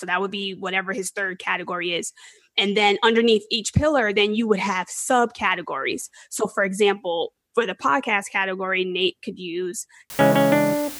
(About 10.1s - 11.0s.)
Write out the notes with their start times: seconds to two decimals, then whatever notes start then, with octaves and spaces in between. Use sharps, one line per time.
10.19 C#3 E3 G#3 C#4
10.35 C#4
10.52 D4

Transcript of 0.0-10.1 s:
So that would be whatever his third category is. And then underneath each pillar, then you would have subcategories. So for example, for the podcast category, Nate could use,